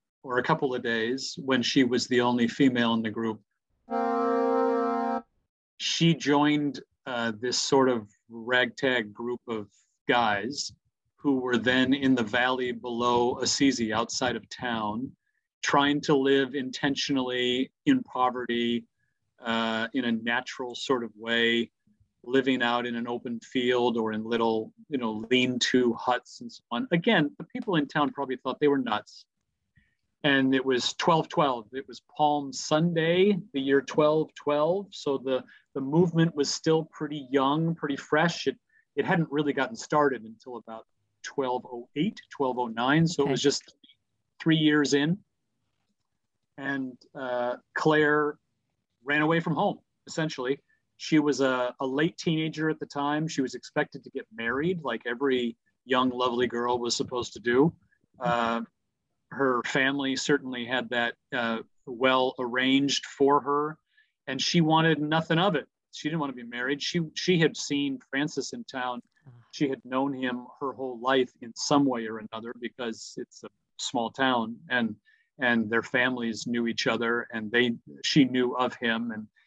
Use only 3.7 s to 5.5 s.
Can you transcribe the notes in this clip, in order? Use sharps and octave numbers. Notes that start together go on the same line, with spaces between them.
A#3 C4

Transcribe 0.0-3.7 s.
or a couple of days when she was the only female in the group.